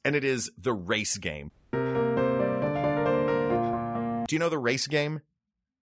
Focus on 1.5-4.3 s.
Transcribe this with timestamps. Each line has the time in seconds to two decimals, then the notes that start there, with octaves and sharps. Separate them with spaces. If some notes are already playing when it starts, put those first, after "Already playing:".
1.73 C3 A#4
1.95 A#3 A#4
2.17 C3 C5
2.39 G3 D5
2.62 D3 D5
2.75 F5
2.84 D3 D5
2.97 A#4
3.06 A#3 C5
3.28 A#3 A#4
3.50 A#2 F4
3.73 A#2
3.95 A#3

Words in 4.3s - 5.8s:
Do you know the race game?